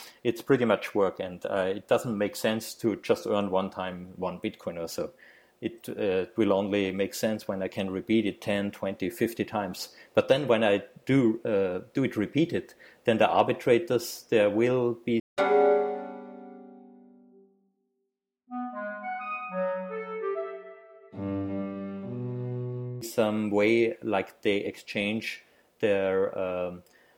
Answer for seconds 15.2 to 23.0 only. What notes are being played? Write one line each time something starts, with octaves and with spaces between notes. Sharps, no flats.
G3 B3 C#4 D4 G#4 F#5
B3
G#3
F#5
D#6
F#3
A4
G4
E5
G2
G3
B2